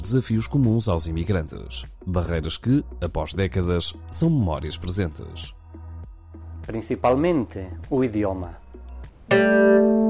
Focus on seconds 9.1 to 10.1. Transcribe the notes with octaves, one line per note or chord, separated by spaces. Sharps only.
G3 A3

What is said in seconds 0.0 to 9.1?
desafios comuns aos imigrantes. Barreiras que, após décadas, são memórias presentes. Principalmente o idioma.